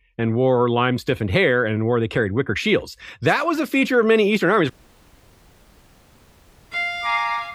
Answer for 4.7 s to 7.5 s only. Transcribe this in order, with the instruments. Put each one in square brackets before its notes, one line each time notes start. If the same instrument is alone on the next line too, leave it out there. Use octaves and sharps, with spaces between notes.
[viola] F5
[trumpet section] G#5 A#5 D6